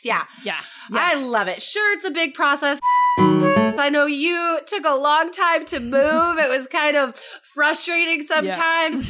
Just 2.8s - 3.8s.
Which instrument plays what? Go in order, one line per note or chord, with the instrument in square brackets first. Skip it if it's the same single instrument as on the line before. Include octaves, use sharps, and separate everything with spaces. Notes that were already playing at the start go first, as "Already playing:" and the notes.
[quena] B5
[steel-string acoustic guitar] D#3 F#3
[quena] C#5
[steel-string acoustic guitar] A3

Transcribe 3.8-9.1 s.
I know you took a long time to move. it was kind of frustrating sometimes, yeah.